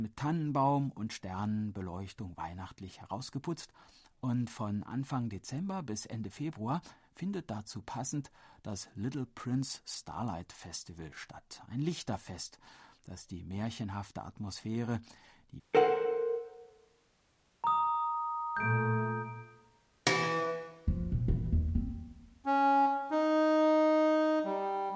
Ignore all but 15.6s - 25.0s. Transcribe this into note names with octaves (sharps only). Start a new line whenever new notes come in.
A4 A#4 C5 F#5
A#5 D#6
A#2 A3 G6 D7
E3
F3
A#2
E3
D#2
C4
C#4
D#4
G3